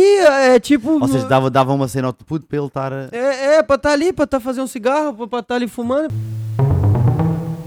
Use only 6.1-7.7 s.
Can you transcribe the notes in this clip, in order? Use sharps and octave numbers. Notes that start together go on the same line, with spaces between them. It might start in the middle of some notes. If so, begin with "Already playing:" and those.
Already playing: A2
C#3
F#2
G#2
B2
D#3
E3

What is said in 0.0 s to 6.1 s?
É tipo. Ou seja, dava, dava uma cena ao puto para ele estar a... É, é, pra tá ali, pra tá fazendo um cigarro, pra, pra tá ali fumando,